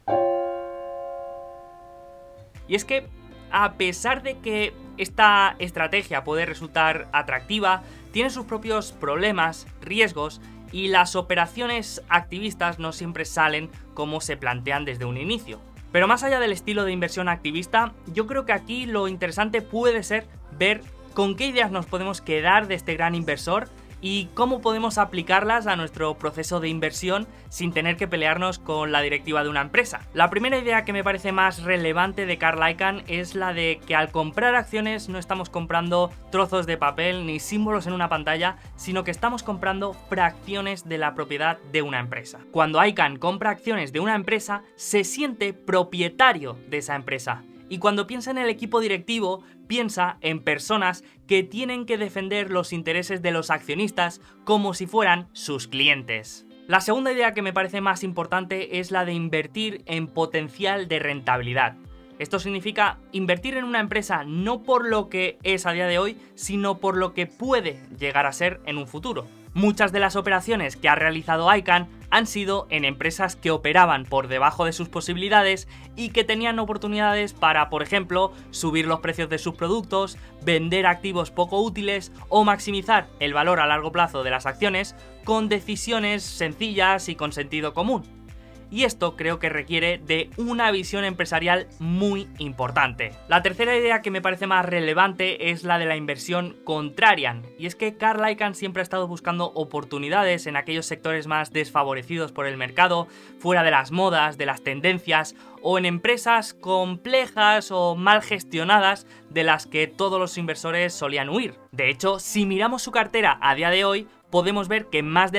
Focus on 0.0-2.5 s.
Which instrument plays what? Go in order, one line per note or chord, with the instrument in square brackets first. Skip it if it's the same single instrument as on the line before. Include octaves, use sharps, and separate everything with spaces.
[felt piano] F4 C#5 F5 G5